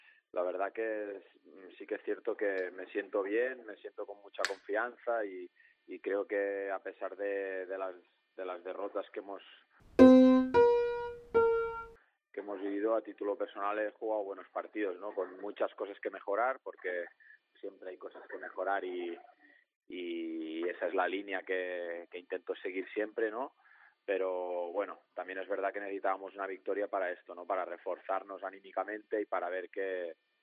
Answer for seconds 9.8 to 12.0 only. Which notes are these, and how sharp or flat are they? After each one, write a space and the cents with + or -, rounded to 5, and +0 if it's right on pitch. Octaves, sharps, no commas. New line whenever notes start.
C4 -30
A#4 +40
A#4 -30